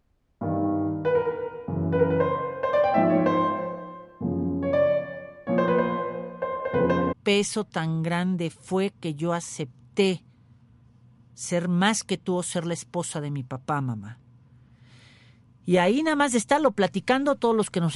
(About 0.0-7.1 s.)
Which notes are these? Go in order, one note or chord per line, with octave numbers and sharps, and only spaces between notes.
G2 D#3
B4
A#4
A#4
F#2 C#3 E3
B4
A#4
B4
C5
C5
D5
G5
G#2 F3 E5
C#5
C5
F#2 C#3 F3
C#5
D5
A#2 F3 C#5
C5
B4
C5
C5
C5
F2 C#3 F3 B4
C5